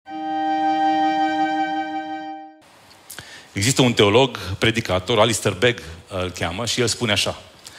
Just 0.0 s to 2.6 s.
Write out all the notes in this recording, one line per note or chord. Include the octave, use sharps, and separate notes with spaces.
D#4 G5